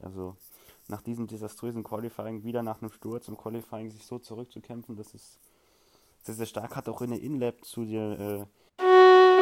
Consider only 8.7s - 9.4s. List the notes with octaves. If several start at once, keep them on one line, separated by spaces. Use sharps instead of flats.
F#4